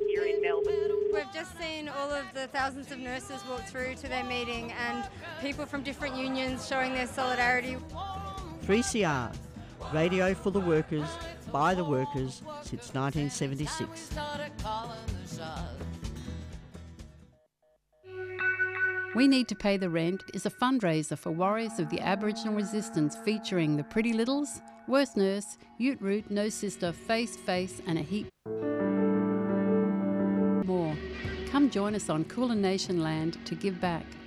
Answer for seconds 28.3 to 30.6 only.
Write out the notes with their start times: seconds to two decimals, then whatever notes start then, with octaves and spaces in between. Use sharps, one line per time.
28.46 A2
28.62 D4
28.79 G3
28.97 A4
29.15 A2
29.32 D4
29.49 G3
29.67 A4
29.83 A2
30.01 D4
30.19 G3
30.36 A4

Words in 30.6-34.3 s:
more. Come join us on Kulin Nation land to give back.